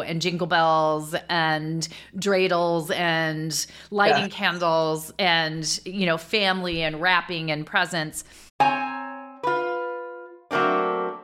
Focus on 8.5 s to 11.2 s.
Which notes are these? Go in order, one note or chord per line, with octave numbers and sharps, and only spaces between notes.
C4 C#5 G#5 A#5
F4 B4
F#3 A3 A#3 C4 D4